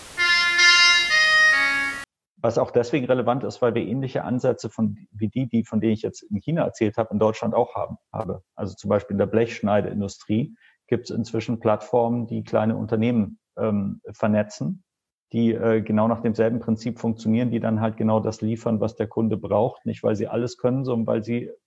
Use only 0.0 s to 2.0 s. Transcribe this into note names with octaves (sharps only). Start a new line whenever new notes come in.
F4
F4
D#5
C#4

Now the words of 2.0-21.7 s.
Was auch deswegen relevant ist, weil wir ähnliche Ansätze von, wie die, die, von denen ich jetzt in China erzählt habe, in Deutschland auch haben, habe. Also zum Beispiel in der Blechschneideindustrie gibt es inzwischen Plattformen, die kleine Unternehmen ähm, vernetzen, die äh, genau nach demselben Prinzip funktionieren, die dann halt genau das liefern, was der Kunde braucht, nicht weil sie alles können, sondern weil sie